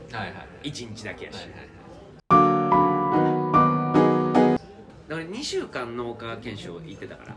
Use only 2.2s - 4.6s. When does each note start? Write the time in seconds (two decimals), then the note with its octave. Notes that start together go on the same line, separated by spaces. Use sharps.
2.31 D3 F#3 A#3 D6
2.71 D3 F#3 A#3 B5
3.12 D#3 F#3 B3 D#4 F#4
3.53 D#3 F#3 B3 D#4 F#4 D6
3.94 D#3 F#3 B3 D#4 G#4
4.34 D#3 F#3 B3 D#4 G#4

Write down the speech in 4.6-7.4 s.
だから2週間農家研修行ってたから。